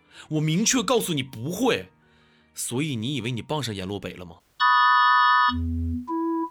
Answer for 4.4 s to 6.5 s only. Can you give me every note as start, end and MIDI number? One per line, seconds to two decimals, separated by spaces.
4.60 5.49 83
4.60 5.49 85
4.60 5.49 87
4.60 5.49 90
4.60 5.49 93
5.50 5.93 40
6.08 6.43 64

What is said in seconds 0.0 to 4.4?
我明确告诉你，不会。所以，你以为你傍上阎罗北了吗？